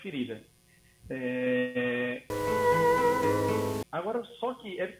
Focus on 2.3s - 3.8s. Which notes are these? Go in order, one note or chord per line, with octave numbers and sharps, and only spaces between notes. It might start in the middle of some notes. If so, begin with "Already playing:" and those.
Already playing: G#2 B4
A3
E3
C4
G#2
A3